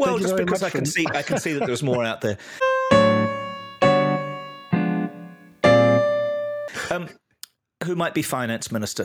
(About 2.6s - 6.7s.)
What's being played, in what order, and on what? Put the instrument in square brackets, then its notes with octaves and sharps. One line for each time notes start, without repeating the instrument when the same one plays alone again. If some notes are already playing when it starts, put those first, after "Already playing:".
Already playing: [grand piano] C5
[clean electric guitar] A2 F#3 A3 D4 [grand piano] C#5
[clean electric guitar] D3 G3 B3 D4 F#4 [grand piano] C#5
[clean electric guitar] F3 G#3 B3 D4
[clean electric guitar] A#2 G3 C4 F4 G#4 [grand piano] D5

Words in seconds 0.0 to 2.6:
Well, you just because I can see I can see that there's more out there.